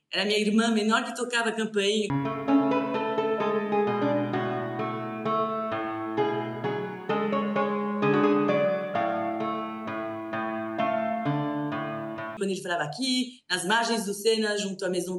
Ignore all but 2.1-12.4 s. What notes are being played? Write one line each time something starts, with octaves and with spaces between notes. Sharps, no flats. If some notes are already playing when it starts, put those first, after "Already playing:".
Already playing: C#3
A3
A3 C#4
B4
A3 A4
A4
G#3 A4
G#4
B2
D4
A2 F#4
A3
A3
A2
B2 G#4
F#3 G#4
G#3 A4
C#5
G#3 C#5
D3 G#4
F#4
G#4
F#3 D5
A2 F5
A3
A2
A2
A3 F5
D3
A2
A2